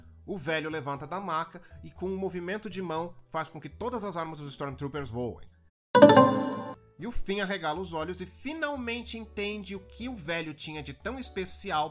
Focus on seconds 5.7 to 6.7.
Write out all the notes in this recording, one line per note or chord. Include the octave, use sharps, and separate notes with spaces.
B4
D4
A4
C4